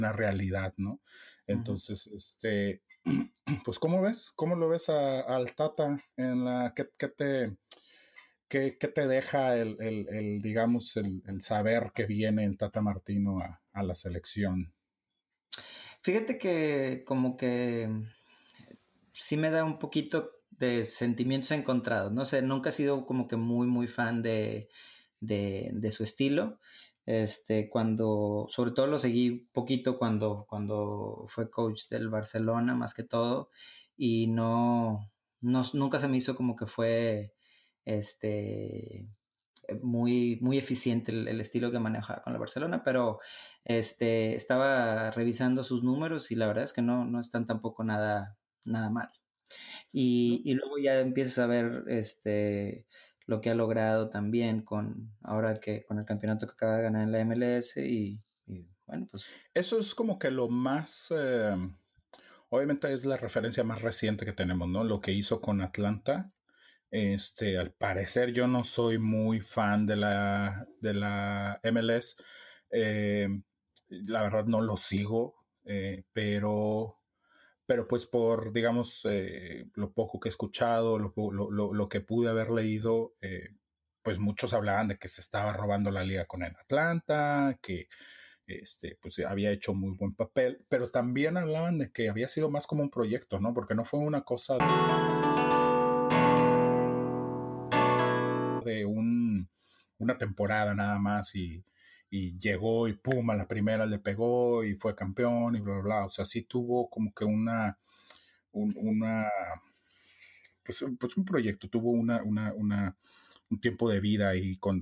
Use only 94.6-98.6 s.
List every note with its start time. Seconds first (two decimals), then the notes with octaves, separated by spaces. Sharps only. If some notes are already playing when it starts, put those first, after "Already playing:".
Already playing: E2 D3 F#3 A3
94.69 F#4
94.89 E4
95.09 E4
95.23 D4
95.37 B3
95.51 D4
96.10 E2 B2 F#3 A3 B3
96.23 D4
96.37 B3
97.72 B2 F#3 A3 D4
97.99 E4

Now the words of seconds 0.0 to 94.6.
una realidad, ¿no? Entonces, este, pues ¿cómo ves? ¿Cómo lo ves al Tata en la, qué, te, qué, te deja el, digamos, el, saber que viene el Tata Martino a, a la selección? Fíjate que como que sí me da un poquito de sentimientos encontrados, no sé, nunca he sido como que muy, muy fan de, de, su estilo. Este, cuando, sobre todo lo seguí poquito cuando, cuando fue coach del Barcelona, más que todo, y no, nunca se me hizo como que fue, este, muy, muy eficiente el, estilo que manejaba con el Barcelona, pero este, estaba revisando sus números y la verdad es que no, no están tampoco nada, nada mal. Y, y, luego ya empiezas a ver este, lo que ha logrado también con ahora que con el campeonato que acaba de ganar en la MLS y, bueno, pues... Eso es como que lo más... Eh, obviamente es la referencia más reciente que tenemos, ¿no? Lo que hizo con Atlanta. Este, al parecer yo no soy muy fan de la, de la MLS. Eh, la verdad no lo sigo, eh, pero, pero pues por, digamos, eh, lo poco que he escuchado, lo, lo que pude haber leído, pues muchos hablaban de que se estaba robando la liga con el Atlanta, que este, pues había hecho muy buen papel, pero también hablaban de que había sido más como un proyecto, ¿no? Porque no fue una cosa